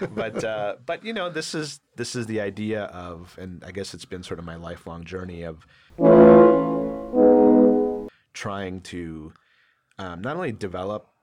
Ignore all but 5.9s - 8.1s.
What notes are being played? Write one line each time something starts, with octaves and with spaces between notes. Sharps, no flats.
E3 A3 C#4 F4
G#3 B3 D#4